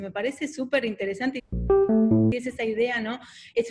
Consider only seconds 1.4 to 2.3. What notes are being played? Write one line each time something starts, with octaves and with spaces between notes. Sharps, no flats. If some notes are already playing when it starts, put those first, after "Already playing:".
A#1
G4
A3
A2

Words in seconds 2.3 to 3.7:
y es esa idea, ¿no? Es